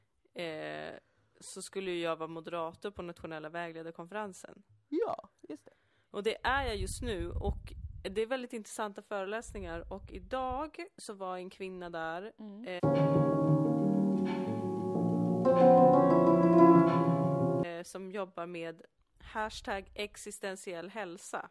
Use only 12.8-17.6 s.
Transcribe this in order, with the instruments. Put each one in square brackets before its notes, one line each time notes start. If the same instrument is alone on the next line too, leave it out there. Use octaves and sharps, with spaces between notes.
[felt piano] D#2 [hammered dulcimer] C#4
[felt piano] D#3
D#2
D#3
D#3
A#3
G3
A#3
F#3
F#3
A2
F#3
F#3
A#1
A#3
F#3
[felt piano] F3 [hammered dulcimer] C4
[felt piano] C#3 [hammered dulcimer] B3
[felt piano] D2 [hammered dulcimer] C4
[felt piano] F3 [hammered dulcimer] C#4
[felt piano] F3 [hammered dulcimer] E4
[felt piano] C#3 [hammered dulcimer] E4
[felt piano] F3 [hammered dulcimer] E4
[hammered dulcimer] F4
[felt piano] C#3 [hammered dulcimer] E4
[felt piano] E3 [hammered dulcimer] F4
[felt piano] C3
E3
E3
C3